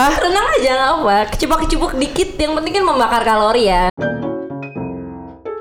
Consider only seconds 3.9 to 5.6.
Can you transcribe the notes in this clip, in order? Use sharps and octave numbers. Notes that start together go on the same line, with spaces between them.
D#1 B1 A#2 D5 G6
C#4 E4 F#4
C#3
D#7
C2 F2
G#4 A4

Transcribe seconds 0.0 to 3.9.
Iya, renang aja nggak apa kecupuk-kecupuk dikit yang penting kan membakar kalori ya.